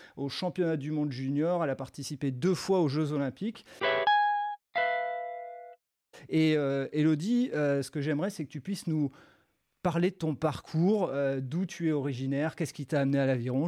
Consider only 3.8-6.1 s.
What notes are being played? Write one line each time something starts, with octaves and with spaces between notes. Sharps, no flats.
G4 G#4 B4 C#5 E5
G#5
B4 E5 F5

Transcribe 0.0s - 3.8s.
au championnat du monde junior. Elle a participé deux fois aux Jeux olympiques.